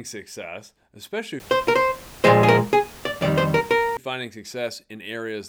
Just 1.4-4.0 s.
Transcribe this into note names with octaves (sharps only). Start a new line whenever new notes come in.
C5
A#4
C5
A#2 F3 G#3 C5
G#4
A#4
G#4
D5
F2 D#3 G3 D5
C5
A#4
A#4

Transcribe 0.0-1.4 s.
success, especially